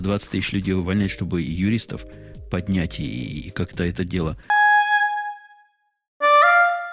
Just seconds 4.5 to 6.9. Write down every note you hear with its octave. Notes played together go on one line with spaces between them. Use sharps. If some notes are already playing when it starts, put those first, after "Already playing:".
Already playing: G#5
D5
F5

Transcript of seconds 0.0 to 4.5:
20 тысяч людей увольнять, чтобы юристов поднять и, и как-то это дело